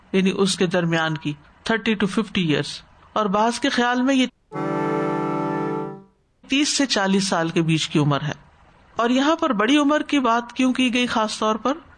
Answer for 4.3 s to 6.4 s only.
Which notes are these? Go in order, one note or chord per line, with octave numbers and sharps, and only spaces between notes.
D3 E3 G3 A4